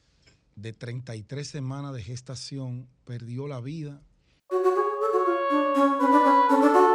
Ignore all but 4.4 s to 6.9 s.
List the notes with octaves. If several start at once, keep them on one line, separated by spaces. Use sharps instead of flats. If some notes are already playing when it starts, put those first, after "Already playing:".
F#4 C#5
F#4
G#4
G#4
A4 C#5
F#4
F4
D4
C#4
C#4 B4
D4
C#4
C#4 A4
D4
F#4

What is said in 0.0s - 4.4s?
de 33 semanas de gestación perdió la vida